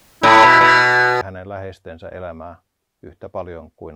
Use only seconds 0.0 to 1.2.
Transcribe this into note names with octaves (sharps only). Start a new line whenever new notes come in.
A2 E4
B2
B2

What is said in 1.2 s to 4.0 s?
hänen läheistensä elämää yhtä paljon kuin